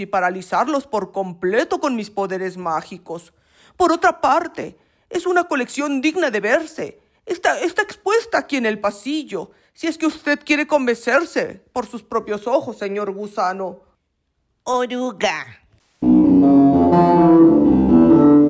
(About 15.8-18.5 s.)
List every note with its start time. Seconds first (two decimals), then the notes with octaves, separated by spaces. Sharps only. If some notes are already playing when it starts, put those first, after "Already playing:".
16.02 B1
16.23 F#2
16.42 C#3
16.72 F2
16.92 F3
17.16 E3
17.40 D2
17.64 C2
17.88 E2
18.09 D3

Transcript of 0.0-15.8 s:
y paralizarlos por completo con mis poderes mágicos. Por otra parte, es una colección digna de verse. Está, está expuesta aquí en el pasillo, si es que usted quiere convencerse por sus propios ojos, señor gusano. Oruga,